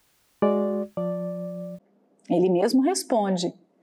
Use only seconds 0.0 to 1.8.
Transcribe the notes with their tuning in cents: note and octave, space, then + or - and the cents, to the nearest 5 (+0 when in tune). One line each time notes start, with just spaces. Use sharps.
G#3 +0 F#4 +0 D5 +0
F3 +25 D5 +0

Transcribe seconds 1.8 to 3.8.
Ele mesmo responde: